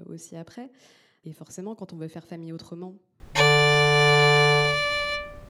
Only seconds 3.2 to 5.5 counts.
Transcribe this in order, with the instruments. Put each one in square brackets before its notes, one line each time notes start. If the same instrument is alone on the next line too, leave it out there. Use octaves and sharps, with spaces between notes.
[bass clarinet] D3 [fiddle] D5